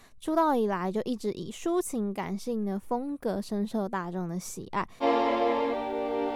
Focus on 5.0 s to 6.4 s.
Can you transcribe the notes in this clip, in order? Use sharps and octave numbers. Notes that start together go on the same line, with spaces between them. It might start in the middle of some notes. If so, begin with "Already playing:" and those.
Already playing: A#3 C#4 F4 A4 D5
A#3 D4 G4 A#4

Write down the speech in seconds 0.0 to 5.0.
出道以来就一直以抒情感性的风格深受大众的喜爱。